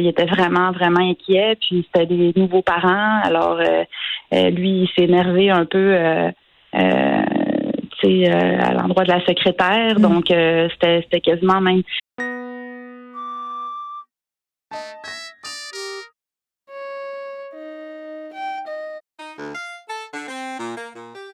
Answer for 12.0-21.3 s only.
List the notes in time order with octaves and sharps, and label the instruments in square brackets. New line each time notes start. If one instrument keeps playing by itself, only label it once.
[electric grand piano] B3 A#6
[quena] D6
[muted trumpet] A3 [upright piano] D#5 A5
[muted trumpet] E5 [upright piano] G#6 A#6
[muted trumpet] D5 [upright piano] D#6 F7
[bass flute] G4 [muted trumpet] A#4
[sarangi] C#5
D#4
G5
D#5
[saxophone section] D#4
D2
F5
A4
D3
C4
A#2
A#3
A#2
G4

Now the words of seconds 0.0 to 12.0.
il était vraiment, vraiment inquiet. Puis c'était des nouveaux parents. Alors lui, il s'est énervé un peu euh, à l'endroit de la secrétaire. Mm. Donc, euh, c'était quasiment même.